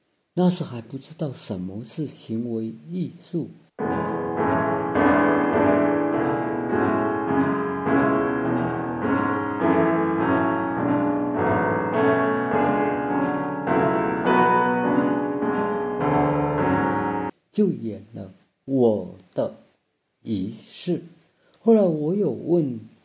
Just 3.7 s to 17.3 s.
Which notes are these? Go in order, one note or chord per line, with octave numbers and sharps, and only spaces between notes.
F#1 E2 B2 G#3 B3
B1 A2 E3 G#3 C#4
A1 A2 G#3 B3 D4
A2 E3 G#3 D4
C#2 B2 A3 E4 G#4
A2 G#3 C#4 F#4
F#2 C#3 G#3
C#2 B2 G#3 C#4 E4
E1 E2 B2
G#2 G#3 C#4
F#2 E3 A3
B1 A2 F#3 C#4
B1 B2 G#3 D4
A1 G#2 F#3 A3
B2 A3 C#4
C#2 B2 G#3 D4 G#4
D3 F#3 C#4
C#2 B2 F#3 A3 E4
B2 F#3 B3 F#4 B4
C#3 G#3 D4 F#4
B1 B2 G#3
E1 D2 D3
G#2 F#3 C#4